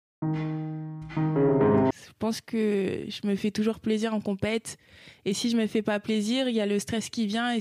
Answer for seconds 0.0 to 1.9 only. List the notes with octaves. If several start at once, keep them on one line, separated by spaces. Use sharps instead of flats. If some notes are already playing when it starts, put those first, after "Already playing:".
D#3
D#3
C#3
C3
G#2
C3